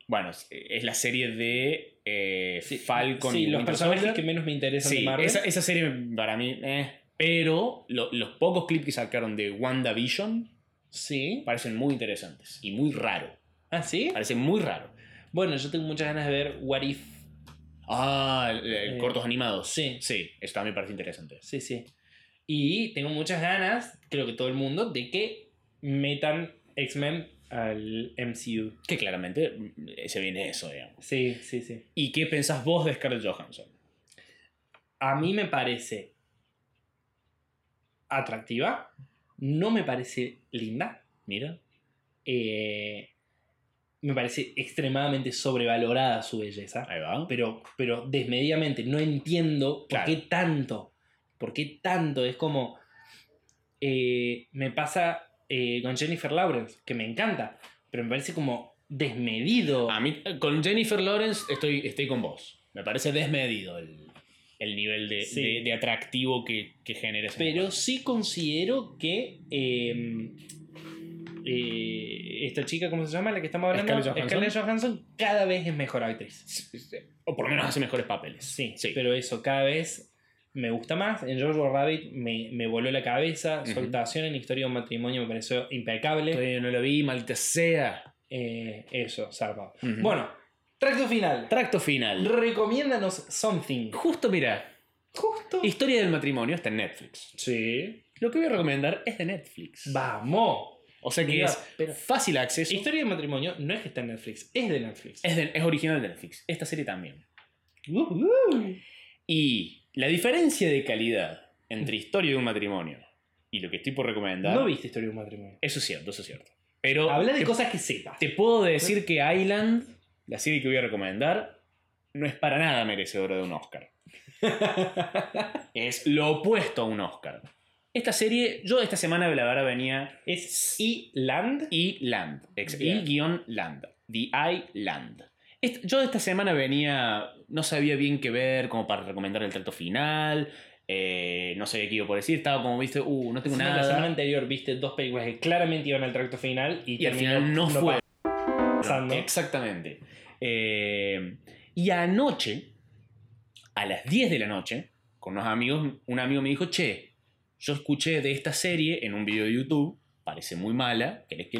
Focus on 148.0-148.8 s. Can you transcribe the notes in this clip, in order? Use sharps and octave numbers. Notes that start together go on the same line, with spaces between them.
E4 G4
C4 E4
B3 D#4